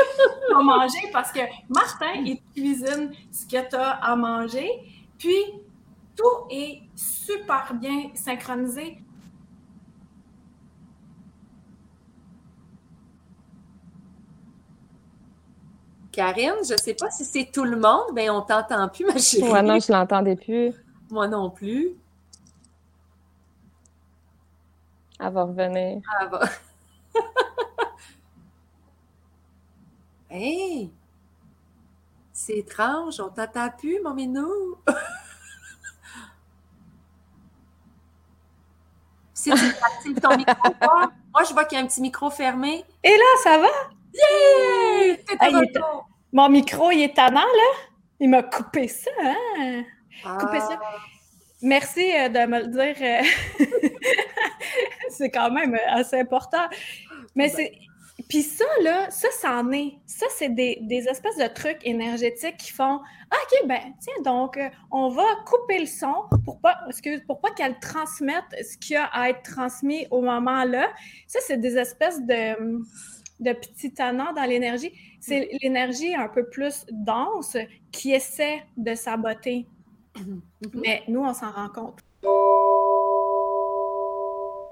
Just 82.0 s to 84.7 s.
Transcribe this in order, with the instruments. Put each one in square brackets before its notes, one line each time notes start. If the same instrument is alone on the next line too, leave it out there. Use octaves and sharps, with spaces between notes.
[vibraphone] G4 D5 E5 B5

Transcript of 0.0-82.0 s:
à manger parce que Martin, il cuisine ce que tu as à manger. Puis, tout est super bien synchronisé. Karine, je ne sais pas si c'est tout le monde, mais on t'entend plus, ma chérie. Moi, non, je l'entendais plus. Moi non plus. Elle va revenir. Elle va. hey! C'est étrange, on t'entend plus, mon minou. si tu actives ton micro, moi, je vois qu'il y a un petit micro fermé. Et là, ça va? Yeah! Mon micro, il est tannant, là. Il m'a coupé ça, hein? Coupé ça. Ah. Merci euh, de me le dire. Euh, c'est quand même euh, assez important. Mais c'est. Puis ça, là, ça, c'en est. Ça, c'est des, espèces de trucs énergétiques qui font ah, OK, ben, tiens, donc, on va couper le son pour pas, pour pas qu'elle transmette ce qu'il y a à être transmis au moment-là. Ça, c'est des espèces de de petits tannants dans l'énergie. C'est l'énergie un peu plus dense qui essaie de saboter. Mais nous, on s'en rend compte.